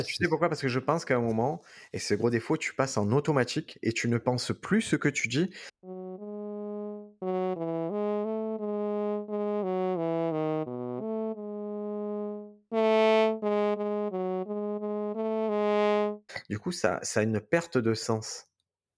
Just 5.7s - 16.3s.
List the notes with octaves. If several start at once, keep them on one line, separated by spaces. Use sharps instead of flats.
F#3
G#3
F#3
E3
G#3
A3
G#3
G#3
F#3
E3
D#3
B2
A3
G#3
A3
G#3
G#3
F#3
G#3
G#3
A3
G#3